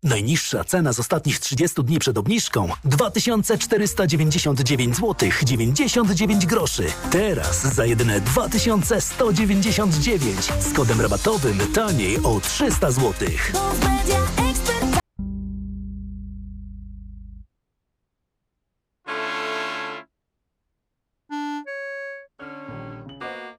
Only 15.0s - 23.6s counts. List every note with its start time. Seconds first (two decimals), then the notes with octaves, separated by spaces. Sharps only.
15.19 G#1 D#2 G3
19.08 D3 A3 C#4 E4 F4
21.31 D4
21.67 C#5
22.39 D3 C#4 F6
22.69 A#1 D#3 G3
23.06 C#3 F#7
23.21 A#3 B3 F#4 C5 D#5 D6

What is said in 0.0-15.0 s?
Najniższa cena z ostatnich 30 dni przed obniżką 2499 zł 99 groszy. Teraz za jedyne 2199 z kodem rabatowym taniej o 300 zł.